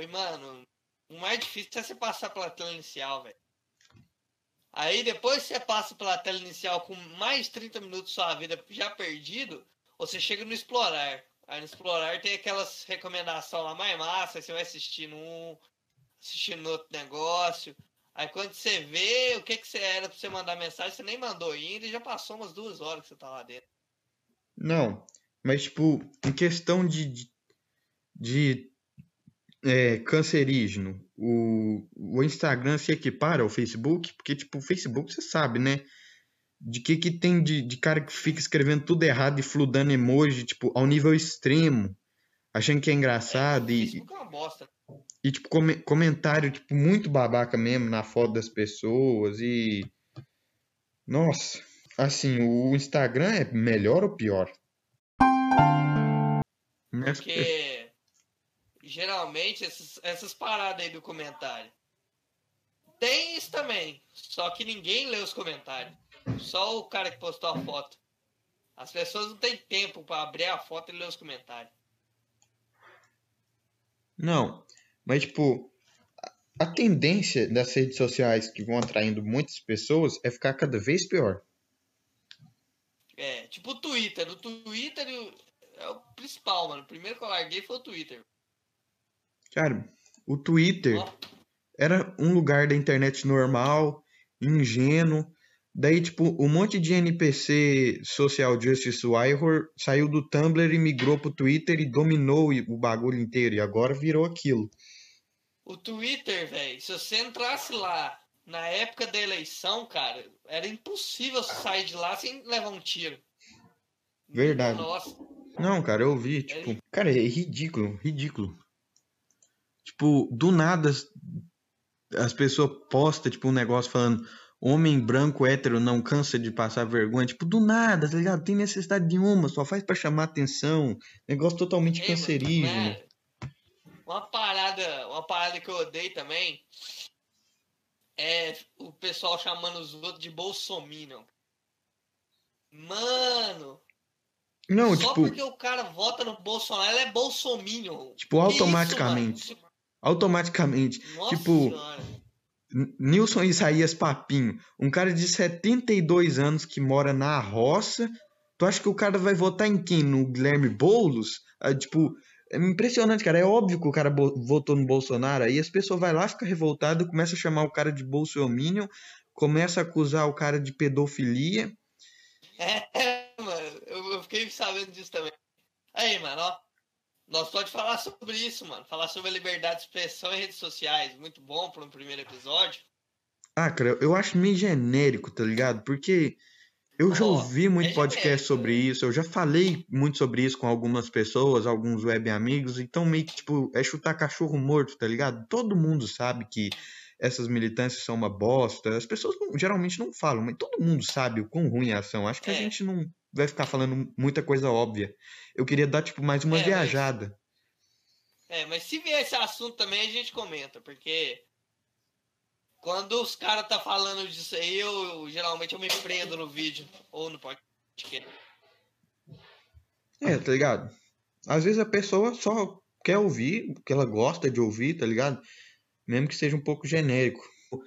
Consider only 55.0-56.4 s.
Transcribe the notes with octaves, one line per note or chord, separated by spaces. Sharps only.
C4 G5 C6
G5
D3 F5 A5
A3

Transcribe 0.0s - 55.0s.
E, mano, o mais difícil é você passar pela tela inicial, velho. Aí depois você passa pela tela inicial com mais de 30 minutos da sua vida já perdido, você chega no explorar. Aí no explorar tem aquelas recomendações lá mais massa, aí você vai assistindo um, assistindo outro negócio. Aí quando você vê o que, que você era pra você mandar mensagem, você nem mandou ainda e já passou umas duas horas que você tá lá dentro. Não, mas, tipo, em questão de, de, de, é, cancerígeno, o, o Instagram se equipara ao Facebook, porque, tipo, o Facebook você sabe, né? De que que tem de, de cara que fica escrevendo tudo errado e fludando emoji, tipo, ao nível extremo, achando que é engraçado o e, Facebook é uma bosta. e tipo, come- comentário, tipo, muito babaca mesmo na foto das pessoas e... Nossa, assim, o Instagram é melhor ou pior?